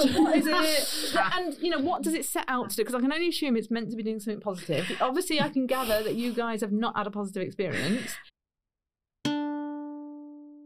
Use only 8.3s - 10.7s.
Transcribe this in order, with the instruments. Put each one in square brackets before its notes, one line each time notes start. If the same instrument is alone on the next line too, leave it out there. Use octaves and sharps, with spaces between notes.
[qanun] D4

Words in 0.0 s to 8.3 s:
So what is it? and you know, what does it set out to do? Because I can only assume it's meant to be doing something positive. Obviously, I can gather that you guys have not had a positive experience.